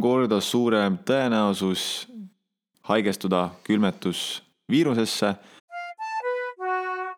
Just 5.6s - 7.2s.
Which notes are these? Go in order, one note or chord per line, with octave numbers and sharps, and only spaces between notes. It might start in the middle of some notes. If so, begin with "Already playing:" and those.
F5
A5
B4
F#4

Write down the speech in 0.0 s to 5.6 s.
korda suurem tõenäosus haigestuda külmetusviirusesse